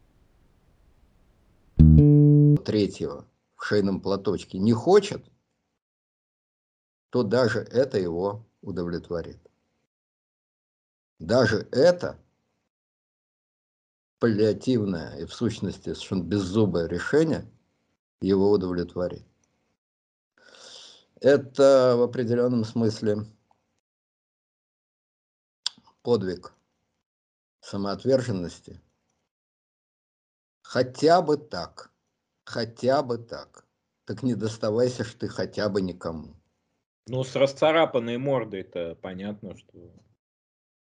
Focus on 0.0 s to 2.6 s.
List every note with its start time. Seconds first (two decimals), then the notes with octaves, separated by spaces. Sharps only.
1.79 D#2
1.98 D3